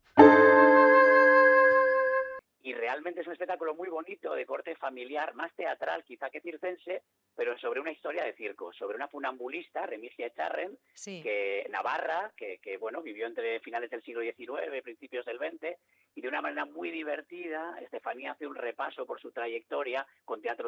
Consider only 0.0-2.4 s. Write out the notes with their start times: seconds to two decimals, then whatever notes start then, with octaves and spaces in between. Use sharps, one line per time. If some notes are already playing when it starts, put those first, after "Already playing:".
0.17 D4 D#4 A4 C5 G6 G#6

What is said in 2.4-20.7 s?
y realmente es un espectáculo muy bonito de corte familiar, más teatral quizá que circense, pero sobre una historia de circo, sobre una funambulista, Remigia Echarren, que Navarra, que, que, bueno vivió entre finales del siglo XIX, principios del XX, y de una manera muy divertida, Estefanía hace un repaso por su trayectoria con teatro